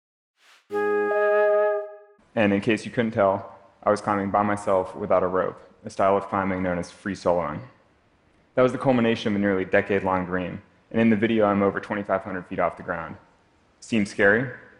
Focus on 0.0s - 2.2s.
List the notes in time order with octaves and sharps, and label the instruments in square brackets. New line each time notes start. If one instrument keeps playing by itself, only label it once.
[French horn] G#2 [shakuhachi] G#4
[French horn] D#5